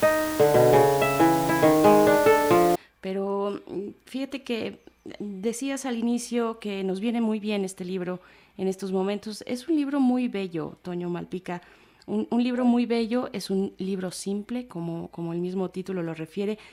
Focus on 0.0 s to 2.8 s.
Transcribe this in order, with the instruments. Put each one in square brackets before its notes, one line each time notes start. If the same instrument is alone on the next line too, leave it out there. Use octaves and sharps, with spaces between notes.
[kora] D#4
D3
B2
C#3
E5
E3
E4
D#3
G#3
D4
A4
F3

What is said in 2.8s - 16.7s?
Pero mm, fíjate que decías al inicio que nos viene muy bien este libro en estos momentos. Es un libro muy bello, Toño Malpica. Un, libro muy bello, es un libro simple, como, como el mismo título lo refiere,